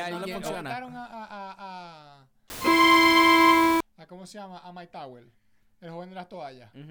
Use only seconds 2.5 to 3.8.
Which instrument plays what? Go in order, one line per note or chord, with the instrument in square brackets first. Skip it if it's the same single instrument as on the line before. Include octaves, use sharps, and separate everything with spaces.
[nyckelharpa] E4 [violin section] C6